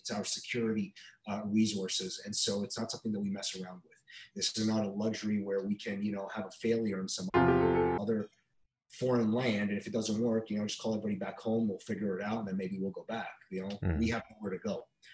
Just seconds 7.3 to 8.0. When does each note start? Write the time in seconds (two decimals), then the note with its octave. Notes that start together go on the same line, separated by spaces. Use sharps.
7.34 E2 C3 F3 F4
7.48 G4
7.60 A4
7.74 A4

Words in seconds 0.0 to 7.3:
It's our security uh, resources. And so it's not something that we mess around with. This is not a luxury where we can, you know, have a failure in some